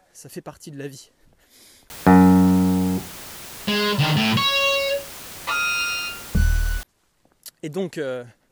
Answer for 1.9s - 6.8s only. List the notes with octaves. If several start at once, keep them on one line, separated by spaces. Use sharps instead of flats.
F#2
G#3
D3 D#3
A2
C#5
D#6 F6
D#1 F#6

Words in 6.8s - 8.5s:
Et donc